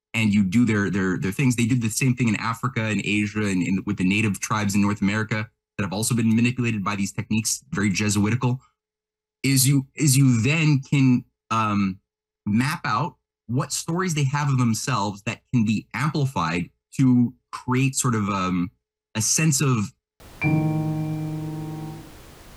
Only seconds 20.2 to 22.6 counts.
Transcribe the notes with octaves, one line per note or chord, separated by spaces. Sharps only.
A1 D#3 D7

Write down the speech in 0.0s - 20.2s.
and you do their their their things. They did the same thing in Africa and Asia and with the native tribes in North America that have also been manipulated by these techniques, very Jesuitical. Is you is you then can um, map out what stories they have of themselves that can be amplified to create sort of um, a sense of